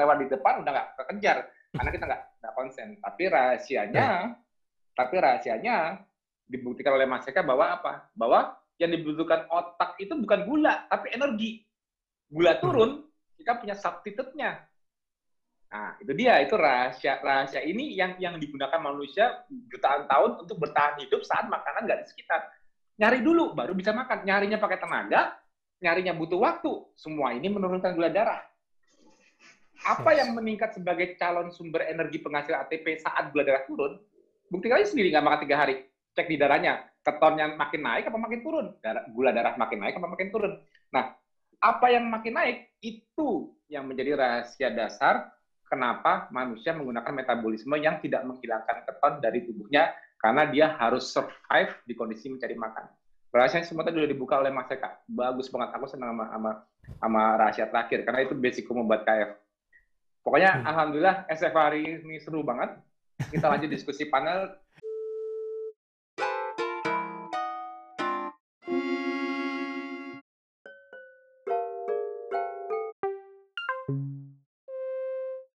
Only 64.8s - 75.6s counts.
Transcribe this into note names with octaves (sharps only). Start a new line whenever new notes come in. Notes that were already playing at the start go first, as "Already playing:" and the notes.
A4
G4 A4 B4 C5 G#5 A5
F4 A#4 A5
F3 G#3 E4 A#4
D#5 F#5
G#3 C4 D4 F4
C4 C#4 F4 F5
C#5
C5
G4 A#4 B4 C#5 F5 A5
G#4 A#4 D5
G4 B4 C5 F5 G5 A5
A4 G5
G4
F6
C5
C#3
C5